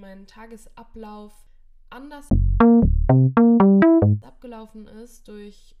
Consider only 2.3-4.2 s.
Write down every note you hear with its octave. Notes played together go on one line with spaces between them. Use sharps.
F#1
A#3
D1
C3
A#3
G3
E4
G#2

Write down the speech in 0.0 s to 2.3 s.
mein Tagesablauf anders